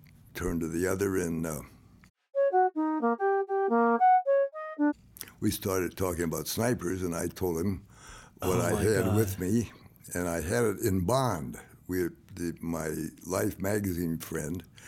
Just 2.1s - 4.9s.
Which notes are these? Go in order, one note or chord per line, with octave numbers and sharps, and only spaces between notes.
C#5
F#4
D#4
A#3
G4
G4
A#3
F#5
C#5
D#5
D4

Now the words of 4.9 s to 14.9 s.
we started talking about snipers, and I told him what oh I had God. with me, and I had it in bond. We, the, my Life magazine friend,